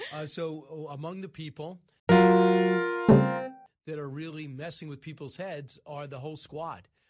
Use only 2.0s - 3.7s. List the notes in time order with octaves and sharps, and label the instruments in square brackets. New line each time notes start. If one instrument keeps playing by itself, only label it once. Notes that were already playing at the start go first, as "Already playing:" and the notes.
[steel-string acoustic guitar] F#3 [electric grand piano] F4 A#4
[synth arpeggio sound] C#3 G3 A3 [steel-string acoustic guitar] C4